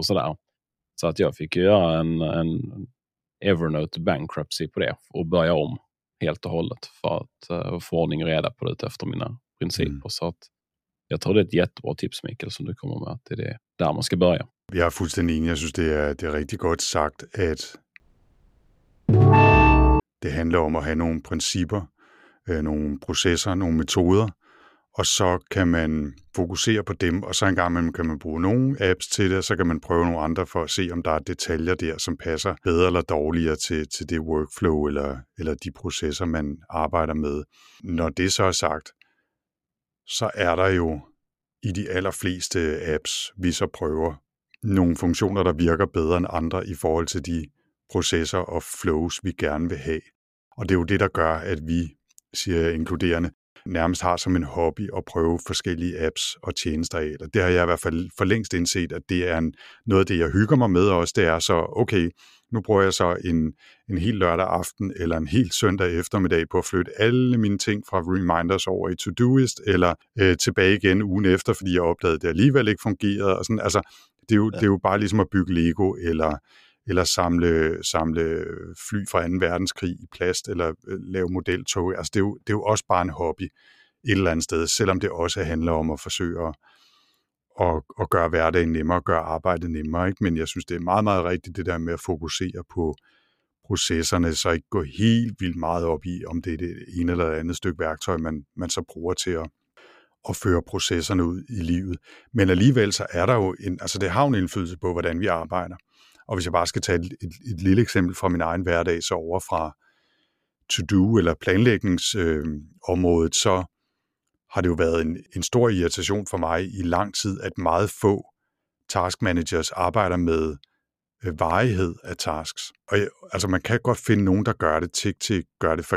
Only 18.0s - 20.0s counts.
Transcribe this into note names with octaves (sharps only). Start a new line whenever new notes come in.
G#2 A3 F#4
C#3 A3 G4
A3 B3 D#4 A5
B1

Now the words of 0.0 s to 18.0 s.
och sådär. Så att jag fick göra en, en Evernote bankruptcy på det och börja om helt och hållet för att uh, få ordning och reda på det efter mina principer. Mm. Så att jag tror det är ett jättebra tips Mikael som du kommer med, att det är det, där man ska börja. Jeg er fuldstændig enig. Jeg synes, det er, det er rigtig godt sagt, at